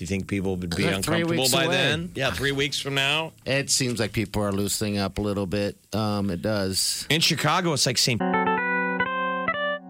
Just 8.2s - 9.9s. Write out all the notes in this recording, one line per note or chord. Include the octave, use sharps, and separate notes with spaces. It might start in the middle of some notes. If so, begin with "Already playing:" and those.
Already playing: F#3 C4
A4
A4
B4
B4
C5
E5
D5